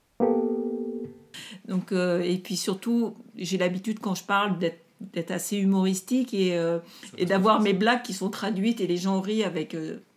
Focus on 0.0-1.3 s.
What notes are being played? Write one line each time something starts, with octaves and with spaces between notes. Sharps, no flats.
A#3 B3 G4 A4